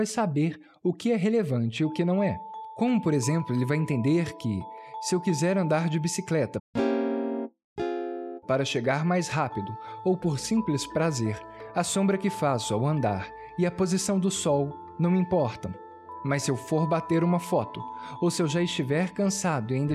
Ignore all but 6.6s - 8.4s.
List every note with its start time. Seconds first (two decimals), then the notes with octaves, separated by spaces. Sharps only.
6.75 A#3 C4 C#4 E4 G4
7.78 C4 F4 G#4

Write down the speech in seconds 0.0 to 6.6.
saber o que é relevante e o que não é? Como, por exemplo, ele vai entender que, se eu quiser andar de bicicleta